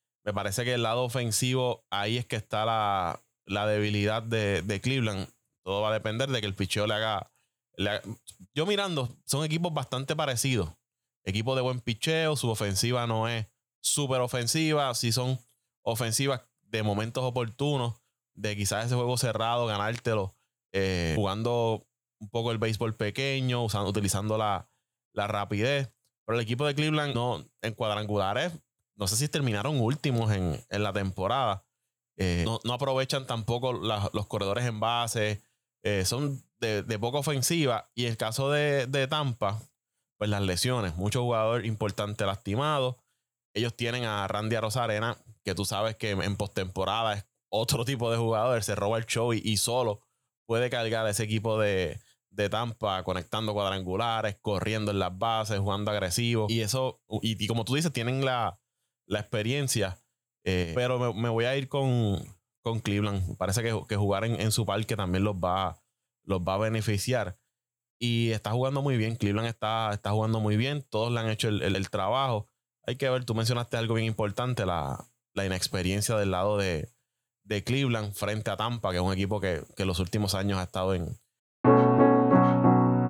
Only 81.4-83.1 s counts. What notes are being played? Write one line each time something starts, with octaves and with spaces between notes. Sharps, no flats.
B2 A3 C#4
B2 A3 C#4
B2 F#3 C#4
B2 F#3 C#4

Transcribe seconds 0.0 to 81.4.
Me parece que el lado ofensivo, ahí es que está la, la debilidad de, de, Cleveland. Todo va a depender de que el picheo le haga, Yo mirando, son equipos bastante parecidos. Equipos de buen picheo, su ofensiva no es súper ofensiva, si son ofensivas de momentos oportunos de quizás ese juego cerrado, ganártelo, eh, jugando un poco el béisbol pequeño, utilizando la, rapidez. Pero el equipo de Cleveland no, en cuadrangulares, no sé si terminaron últimos en, la temporada. Eh, no, aprovechan tampoco los corredores en base. Eh, son de, poca ofensiva. Y el caso de, de Tampa, pues las lesiones. Muchos jugadores importantes lastimados. Ellos tienen a Randy Arozarena, que tú sabes que en postemporada es otro tipo de jugador, se roba el show y, solo puede cargar a ese equipo de, Tampa conectando cuadrangulares, corriendo en las bases, jugando agresivo. Y eso, y, como tú dices, tienen la, experiencia. Eh, pero me, voy a ir con, con Cleveland. Parece que, jugar en, su parque también los va, los va a beneficiar. Y está jugando muy bien. Cleveland está, está jugando muy bien. Todos le han hecho el, trabajo. Hay que ver, tú mencionaste algo bien importante, la, la inexperiencia del lado de, de Cleveland frente a Tampa, que es un equipo que, que los últimos años ha estado en,